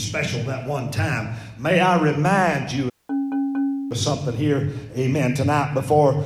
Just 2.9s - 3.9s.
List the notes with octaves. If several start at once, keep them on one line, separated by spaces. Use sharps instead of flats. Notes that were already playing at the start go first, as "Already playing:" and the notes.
C#4
C#4
C#4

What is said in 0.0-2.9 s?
special that one time. May I remind you